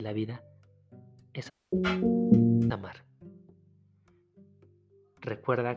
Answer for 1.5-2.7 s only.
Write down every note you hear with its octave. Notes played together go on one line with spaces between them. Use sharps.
F#3
A#3
A#2